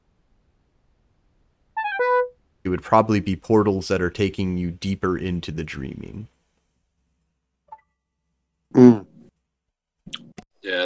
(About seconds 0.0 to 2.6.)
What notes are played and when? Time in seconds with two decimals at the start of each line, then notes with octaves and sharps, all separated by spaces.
1.77 A5
1.84 G#5
1.92 G5
1.99 B4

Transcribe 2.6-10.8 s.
it would probably be portals that are taking you deeper into the dreaming. Mm. Yeah,